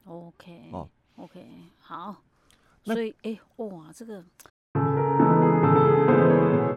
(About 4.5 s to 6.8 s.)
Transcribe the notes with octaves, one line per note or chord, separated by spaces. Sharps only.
C#3 A4
A#4
E3 G#3 B3 A4
G#4
C#3 A4
A4
G#4
E3 G#3 B3 C5
C#5
B2 G#4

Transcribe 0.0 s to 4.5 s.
OK 哦，OK 好。所以哎哇，这个我